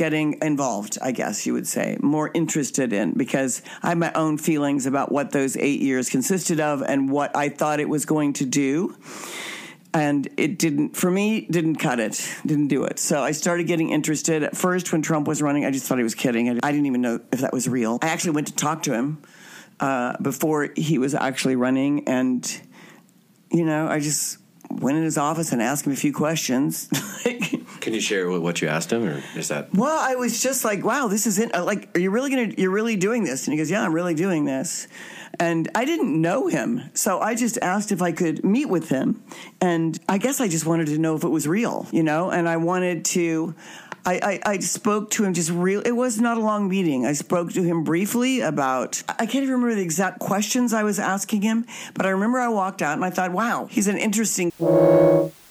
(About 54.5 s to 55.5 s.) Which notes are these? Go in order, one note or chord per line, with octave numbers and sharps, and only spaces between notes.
D#3 E3 F4 C#5